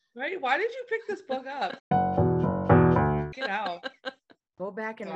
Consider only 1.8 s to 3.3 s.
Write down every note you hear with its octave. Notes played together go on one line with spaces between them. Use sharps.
F#1 F#5
E2 B2
F#1
E2 B2
D2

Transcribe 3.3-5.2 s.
Get out. Go back and Yeah.